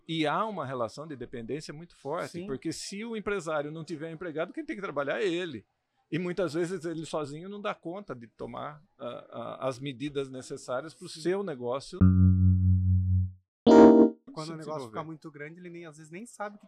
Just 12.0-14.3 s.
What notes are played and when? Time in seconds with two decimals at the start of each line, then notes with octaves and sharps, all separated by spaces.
12.01 F#2
13.67 A#3 C#4 D#4 E4 G4 A#4